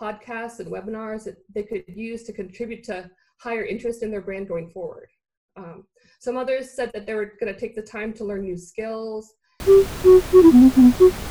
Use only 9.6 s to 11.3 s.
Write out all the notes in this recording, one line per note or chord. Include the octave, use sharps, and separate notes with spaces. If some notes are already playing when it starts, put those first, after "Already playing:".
G4
F#4
F#4
E4
B3
C4
C4
B3
F#4